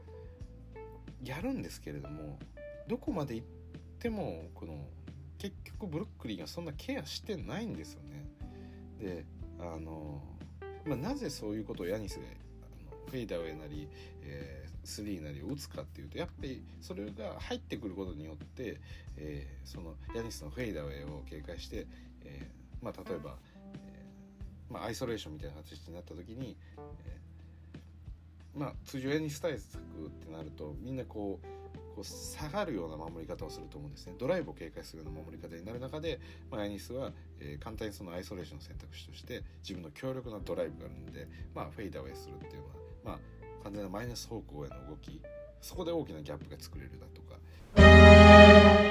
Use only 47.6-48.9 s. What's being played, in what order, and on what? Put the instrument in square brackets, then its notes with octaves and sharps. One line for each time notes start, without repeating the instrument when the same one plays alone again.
[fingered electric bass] E2 [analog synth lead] G3 [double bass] G#3 [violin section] G#4 D#5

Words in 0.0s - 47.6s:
やるんですけれどもどこまで行ってもこの結局ブルックリンがそんなケアしてないんですよね。であの、まあ、なぜそういうことをヤニスがフェイダーウェイなり、えー、スリーなりを打つかっていうとやっぱりそれが入ってくることによって、えー、そのヤニスのフェイダーウェイを警戒して、えーまあ、例えば、えまあ、アイソレーションみたいな形になった時に、えまあ通常ヤニス対策ってなるとみんなこうこう下がるような守り方をすると思うんですね。ドライブを警戒するような守り方になる中で、まあ、ヤニスは、えー、簡単にそのアイソレーションの選択肢として自分の強力なドライブがあるんで、まあ、フェイダーウェイするっていうのは、まあ、完全なマイナス方向への動きそこで大きなギャップが作れるだとか、